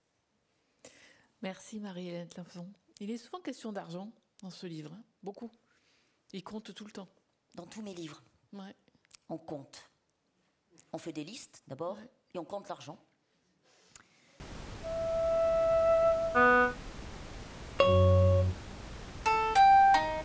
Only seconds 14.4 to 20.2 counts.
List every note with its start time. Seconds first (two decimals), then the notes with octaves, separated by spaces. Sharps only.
14.85 E5
16.35 B3
17.80 F#2 C#5
19.26 A4
19.55 G5
19.94 D#4